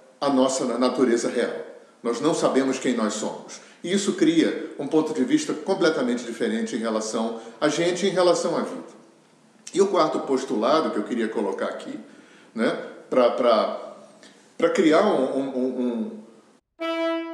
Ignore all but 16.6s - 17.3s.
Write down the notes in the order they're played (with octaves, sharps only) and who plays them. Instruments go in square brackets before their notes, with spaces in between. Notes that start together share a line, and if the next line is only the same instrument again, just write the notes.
[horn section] E4